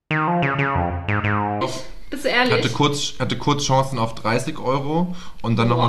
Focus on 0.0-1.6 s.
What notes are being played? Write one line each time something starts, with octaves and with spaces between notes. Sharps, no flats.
D#3
F3
C#3
C#3
F2
G#2
G#2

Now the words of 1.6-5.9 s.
auf. Bist du Ich hatte ehrlich? kurz, hatte kurz Chancen auf 30 Euro und dann nochmal.